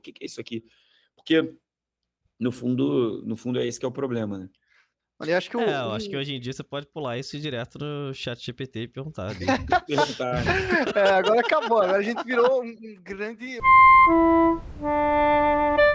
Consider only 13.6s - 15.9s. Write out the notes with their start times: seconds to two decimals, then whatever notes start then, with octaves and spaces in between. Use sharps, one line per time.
13.63 C6
14.07 E4
14.76 D4
15.77 D5